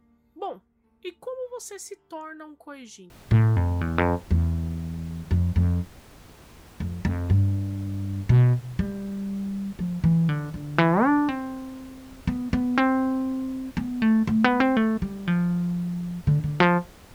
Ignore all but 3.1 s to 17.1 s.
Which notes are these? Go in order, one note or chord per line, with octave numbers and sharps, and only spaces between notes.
A2
F2
E2
F2
E2
F2
F2
F2
F2
G2
B2
G3
F3
E3
D3
D3
E3
D4
C4
B3
B3
C4
B3
A3
A3
B3
C4
A3
G3
F3
D3
D3
F3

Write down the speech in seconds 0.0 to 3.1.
Bom, e como você se torna um Koijin?